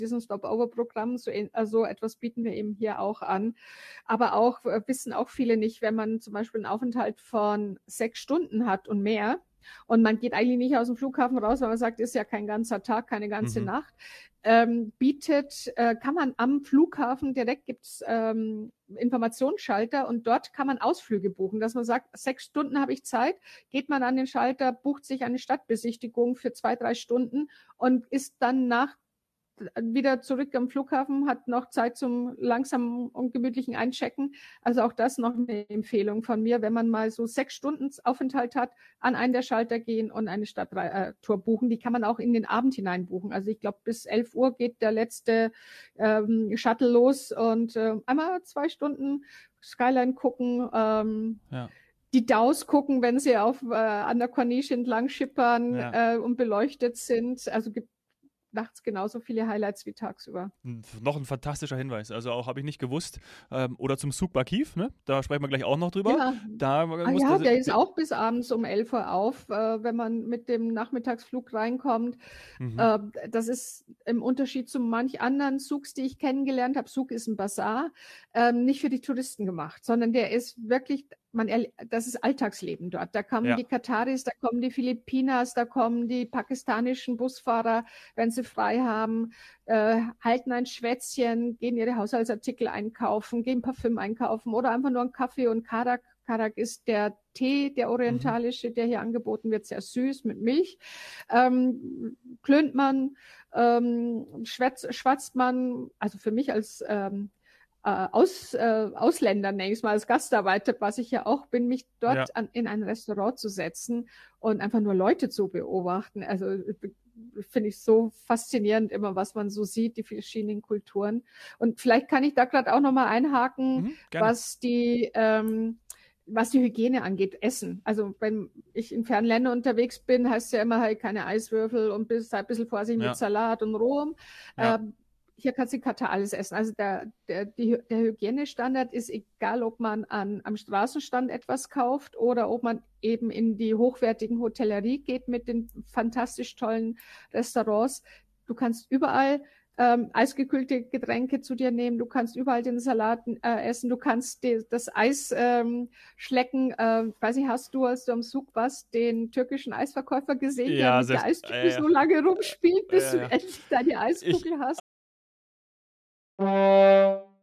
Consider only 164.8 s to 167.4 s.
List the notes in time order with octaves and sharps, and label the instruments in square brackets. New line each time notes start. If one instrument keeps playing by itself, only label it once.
[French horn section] G3